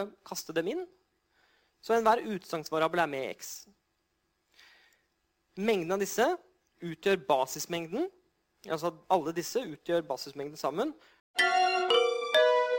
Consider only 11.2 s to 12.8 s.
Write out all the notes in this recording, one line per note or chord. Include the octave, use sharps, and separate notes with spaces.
F#4 F5 F6 A6 B6 G7
A#4 B4 D6
B4 D#5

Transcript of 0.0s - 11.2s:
kaste dem inn. Så enhver utsagnsvariabel er med i x. Mengden av disse utgjør basismengden. Altså alle disse utgjør basismengden sammen.